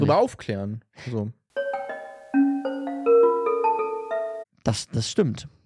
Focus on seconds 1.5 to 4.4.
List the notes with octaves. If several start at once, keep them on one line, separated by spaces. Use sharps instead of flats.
C#5
G5
D#5
C#4
C5
F5
A#4
F4
A4
A5
A4
E5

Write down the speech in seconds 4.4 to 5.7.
Das, das stimmt.